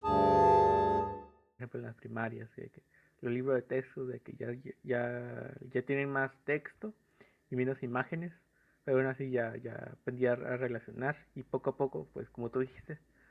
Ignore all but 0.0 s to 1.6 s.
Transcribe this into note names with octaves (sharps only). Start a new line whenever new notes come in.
D2 G2 G#4 A5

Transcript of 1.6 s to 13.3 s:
ejemplo, en las primarias, que los libros de texto, de que ya, ya, ya tienen más texto y menos imágenes, pero aún así ya, ya aprendí a, relacionar y poco a poco, pues como tú dijiste,